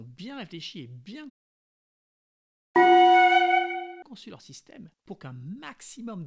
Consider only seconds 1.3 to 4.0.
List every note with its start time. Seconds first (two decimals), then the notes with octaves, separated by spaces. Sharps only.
2.76 F4 F#5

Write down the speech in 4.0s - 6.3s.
conçu leur système pour qu'un maximum